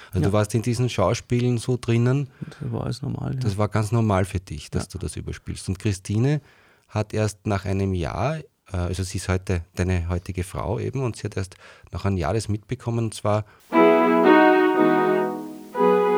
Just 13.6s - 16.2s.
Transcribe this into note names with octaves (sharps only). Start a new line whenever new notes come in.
F#3 B3 E4 G#4
D#4 F#4
E3 G#3 B3 D#4 F#4
F#3 B3 G#4 B4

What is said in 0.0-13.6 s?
Also Ja. du warst in diesen Schauspielen so drinnen, Das war alles normal. Ja. Das war ganz normal für dich, dass du das überspielst. Und Christine hat erst nach einem Jahr, äh, also sie ist heute deine heutige Frau eben, und sie hat erst nach einem Jahr das mitbekommen, und zwar